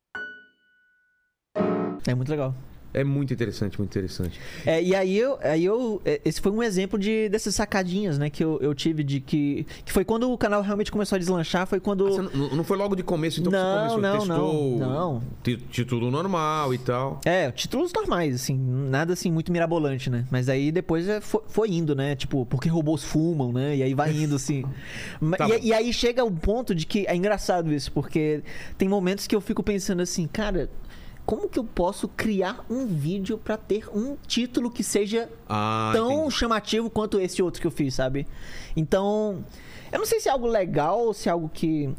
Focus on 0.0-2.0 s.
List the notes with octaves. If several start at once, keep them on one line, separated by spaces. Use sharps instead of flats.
F#6
A#1 F#3 G#3 A3 D#5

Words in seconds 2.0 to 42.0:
É muito legal. É muito interessante, muito interessante. É, e aí eu, aí eu. é, Esse foi um exemplo de dessas sacadinhas, né, que eu, eu tive de que. Que foi quando o canal realmente começou a deslanchar, foi quando. Ah, não, não foi logo de começo, então que Não, você começou, não, testou não, não. título normal e tal. É, títulos normais, assim, nada assim muito mirabolante, né? Mas aí depois é, foi, foi indo, né? Tipo, porque robôs fumam, né? E aí vai indo, assim. Tá e, e aí chega um ponto de que é engraçado isso, porque tem momentos que eu fico pensando assim, cara, como que eu posso criar um vídeo pra ter um título que seja Ah, tão entendi. chamativo quanto esse outro que eu fiz, sabe? Então, eu não sei se é algo legal ou se é algo que.